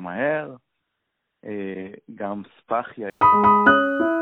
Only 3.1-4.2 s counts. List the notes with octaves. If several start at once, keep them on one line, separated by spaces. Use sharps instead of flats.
B5 D#6
G#3
B5 D#6
C#4 D#6 F#6
E4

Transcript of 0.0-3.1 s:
מהר, גם ספאחיה